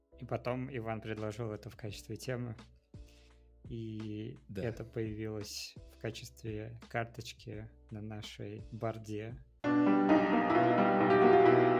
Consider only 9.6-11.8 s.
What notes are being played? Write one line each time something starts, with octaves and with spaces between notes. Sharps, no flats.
B2 D4
G3
B1 D#4
A#3
E4
B2 F4
G3
B1
G4
A#3 F#4
F4
B2 E4